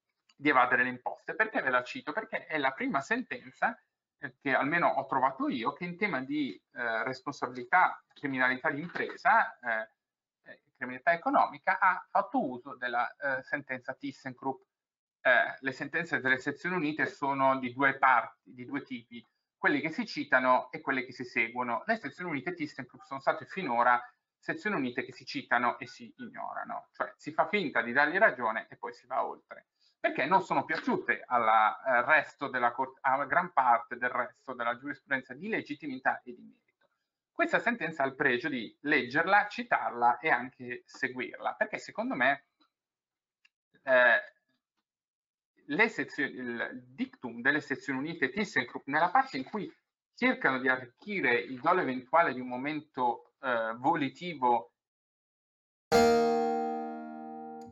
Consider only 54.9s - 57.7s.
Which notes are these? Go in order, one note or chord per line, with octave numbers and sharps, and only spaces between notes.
D#3 A#3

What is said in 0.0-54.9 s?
di evadere le imposte. Perché ve la cito? Perché è la prima sentenza che almeno ho trovato io che in tema di eh, responsabilità, criminalità di impresa, eh, eh, criminalità economica, ha fatto uso della eh, sentenza ThyssenKrupp. Eh, le sentenze delle sezioni unite sono di due parti, di due tipi, quelle che si citano e quelle che si seguono. Le sezioni unite ThyssenKrupp sono state finora sezioni unite che si citano e si ignorano, cioè si fa finta di dargli ragione e poi si va oltre perché non sono piaciute alla, eh, della, alla gran parte del resto della giurisprudenza di legittimità e di merito. Questa sentenza ha il pregio di leggerla, citarla e anche seguirla, perché secondo me eh, il dictum delle sezioni unite ThyssenKrupp nella parte in cui cercano di arricchire il dolo eventuale di un momento eh, volitivo